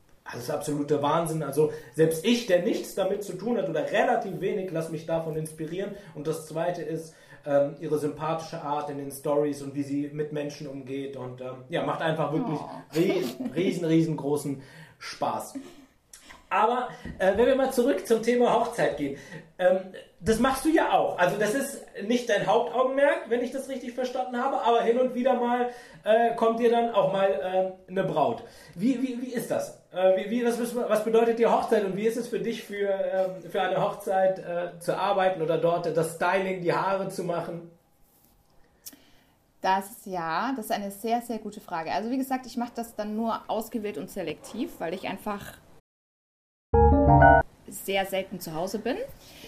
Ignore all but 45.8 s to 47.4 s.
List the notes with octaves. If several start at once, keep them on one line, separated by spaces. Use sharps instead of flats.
G1 D2 A#4 G#5
D#2 C#4 D5
C#2 C#3 D4 F5 G5 A#5
E5 F5 G5 A#5 F#6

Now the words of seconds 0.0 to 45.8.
das ist absolute Wahnsinn. Also selbst ich, der nichts damit zu tun hat oder relativ wenig, lass mich davon inspirieren. Und das Zweite ist ähm, ihre sympathische Art in den Stories und wie sie mit Menschen umgeht. Und ähm, ja, macht einfach wirklich Oh. riesen, riesen, riesengroßen Spaß. Aber äh, wenn wir mal zurück zum Thema Hochzeit gehen, ähm, das machst du ja auch. Also das ist nicht dein Hauptaugenmerk, wenn ich das richtig verstanden habe, aber hin und wieder mal äh, kommt dir dann auch mal äh, eine Braut. Wie, wie, wie ist das? Äh, wie, wie, was, was bedeutet dir Hochzeit und wie ist es für dich für, ähm, für eine Hochzeit äh, zu arbeiten oder dort das Styling, die Haare zu machen? Das ja, das ist eine sehr, sehr gute Frage. Also wie gesagt, ich mache das dann nur ausgewählt und selektiv, weil ich einfach